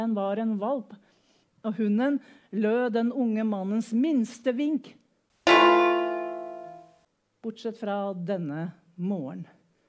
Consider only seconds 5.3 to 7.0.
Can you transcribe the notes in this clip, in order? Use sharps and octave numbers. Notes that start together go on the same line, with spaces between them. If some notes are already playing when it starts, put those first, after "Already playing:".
E3 A3 F4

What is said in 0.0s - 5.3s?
den var en valp. Og hunden lød den unge mannens minste vink,